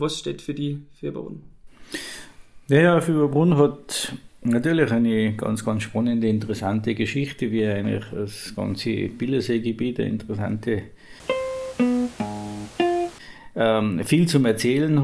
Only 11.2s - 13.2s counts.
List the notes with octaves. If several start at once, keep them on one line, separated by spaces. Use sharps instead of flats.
C5
B3
G#2
F4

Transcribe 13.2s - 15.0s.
ähm, viel zum Erzählen